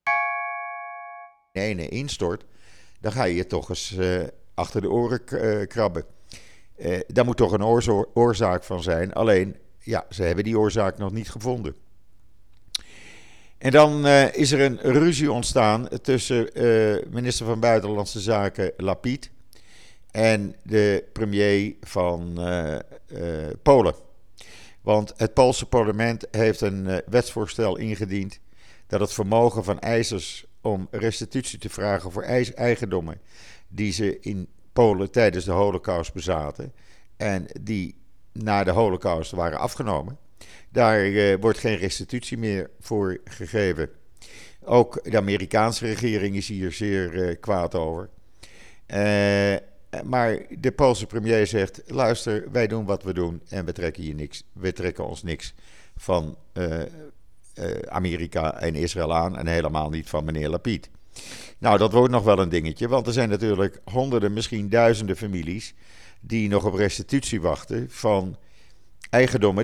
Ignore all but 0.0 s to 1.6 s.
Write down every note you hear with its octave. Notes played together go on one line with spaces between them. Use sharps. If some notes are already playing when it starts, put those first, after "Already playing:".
F5 G#5 C#6 G#6 C#7 D7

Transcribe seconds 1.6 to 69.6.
ene instort, dan ga je je toch eens achter de oren krabben. daar moet toch een oorzaak van zijn. Alleen, ja, ze hebben die oorzaak nog niet gevonden. En dan uh, is er een ruzie ontstaan tussen uh, minister van Buitenlandse Zaken Lapid en de premier van uh, Polen. Want het Poolse parlement heeft een wetsvoorstel ingediend dat het vermogen van eisers om restitutie te vragen voor eigendommen die ze in Polen tijdens de Holocaust bezaten en die na de Holocaust waren afgenomen, daar uh, wordt geen restitutie meer voor gegeven. Ook de Amerikaanse regering is hier zeer uh, kwaad over. Uh, maar de Poolse premier zegt: luister, wij doen wat we doen en we trekken, hier niks, we trekken ons niks van Amerika en Israël aan en helemaal niet van meneer Lapid. Nou, dat wordt nog wel een dingetje, want er zijn natuurlijk honderden, misschien duizenden families die nog op restitutie wachten van eigendommen